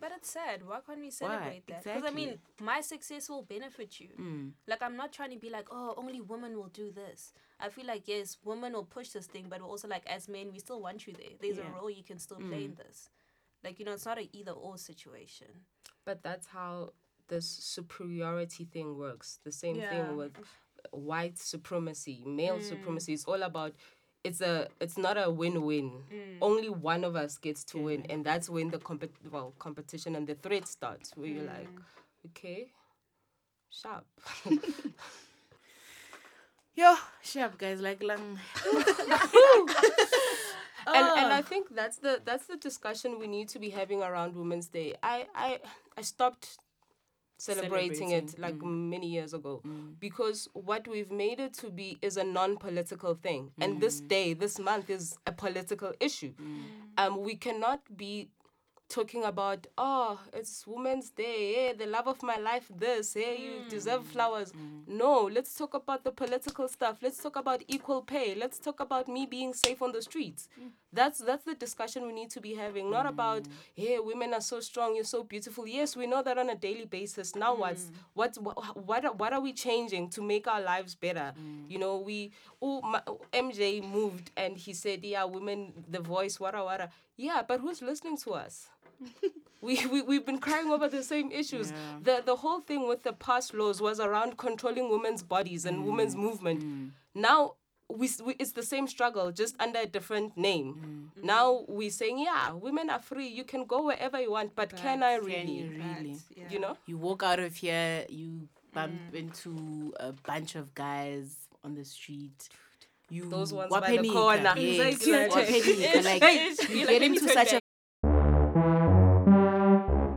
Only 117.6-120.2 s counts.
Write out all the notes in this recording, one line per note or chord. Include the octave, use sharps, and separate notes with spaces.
D2
E3
F#2
G3
C#2